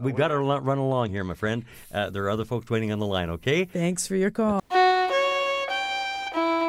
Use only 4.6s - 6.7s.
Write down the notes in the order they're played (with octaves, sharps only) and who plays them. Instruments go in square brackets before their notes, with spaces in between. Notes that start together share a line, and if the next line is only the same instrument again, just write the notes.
[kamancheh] F#4
C#5
G5
E4